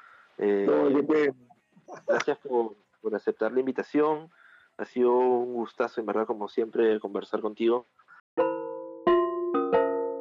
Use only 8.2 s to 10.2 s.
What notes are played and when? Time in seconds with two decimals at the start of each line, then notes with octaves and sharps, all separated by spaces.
8.37 E4 A#4 C5 A5 B5
9.07 F4 F#4 E5 C6
9.54 C#4 A#4 D#6
9.73 A#4 C5 E5 A5